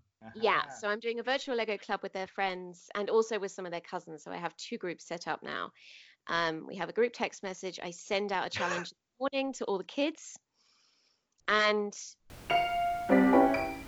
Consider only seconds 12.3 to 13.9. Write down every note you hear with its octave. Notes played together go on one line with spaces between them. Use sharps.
F5 C#7 F7
C2 C4 D5 B6
C#4 E4 B4 C#5 G5
D7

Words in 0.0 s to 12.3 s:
Um, yeah, so I'm doing a virtual Lego club with their friends and also with some of their cousins. So I have two groups set up now. Um, we have a group text message. I send out a challenge morning to all the kids. And